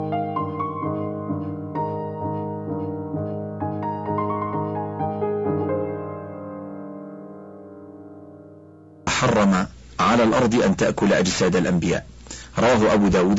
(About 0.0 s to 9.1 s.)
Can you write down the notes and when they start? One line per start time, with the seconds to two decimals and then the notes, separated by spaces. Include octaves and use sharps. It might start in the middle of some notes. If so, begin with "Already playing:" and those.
Already playing: G#2 D#3 G5
0.12 F5
0.36 G2 D#3 C6
0.59 C#6
0.82 G#2 D#3 C6
1.28 G2 D#3
1.75 G#2 D#3 A#5
2.21 G#2 D#3
2.67 G2 D#3
3.13 G#2 D#3
3.60 G#2 D#3 G#5
3.83 A#5
4.06 G#2 D#3 A#5
4.18 C6
4.30 C#6
4.41 C6
4.53 G#2 D#3 A#5
4.75 G#5
4.99 G#2 D#3 G5
5.21 G#4
5.45 G2 D#3 G#4
5.61 G#4
5.69 C5